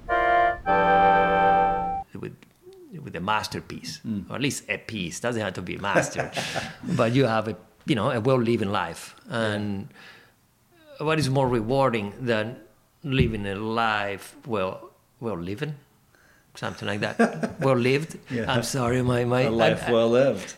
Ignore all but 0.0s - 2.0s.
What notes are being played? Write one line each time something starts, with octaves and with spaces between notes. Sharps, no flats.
E4 F4 A#4 C5 D5 F5
E2 G2 F3 A4 G5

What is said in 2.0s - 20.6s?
with, with a masterpiece, mm. or at least a piece. Doesn't have to be a master, but you have a, you know, a well-living life. And what is more rewarding than living a life well, well living? something like that. well lived. Yeah. I'm sorry, my my A life I- well lived.